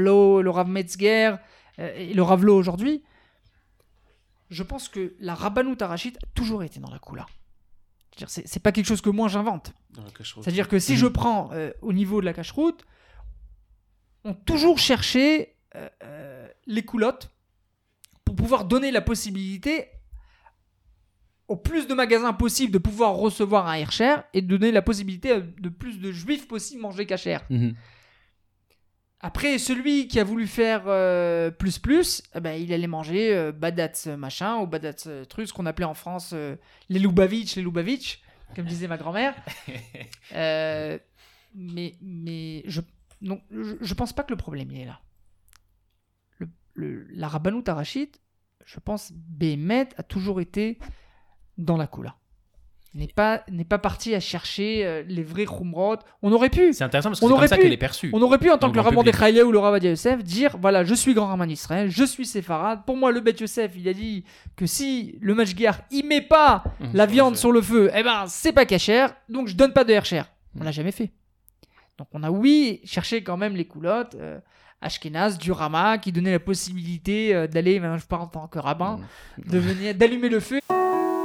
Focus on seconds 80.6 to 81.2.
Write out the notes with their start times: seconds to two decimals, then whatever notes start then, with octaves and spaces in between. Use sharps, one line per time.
80.70 A3 F#4
80.93 E4